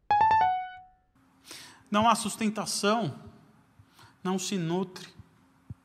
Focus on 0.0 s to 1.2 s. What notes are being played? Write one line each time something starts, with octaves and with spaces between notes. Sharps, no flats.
G#5
A5
A5
F#5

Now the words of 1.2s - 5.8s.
Não há sustentação, não se nutre.